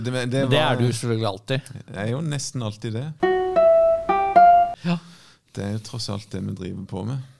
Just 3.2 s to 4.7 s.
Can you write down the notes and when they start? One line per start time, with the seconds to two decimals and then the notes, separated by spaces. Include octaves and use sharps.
3.23 F#4
3.56 E5
4.09 G4
4.36 F5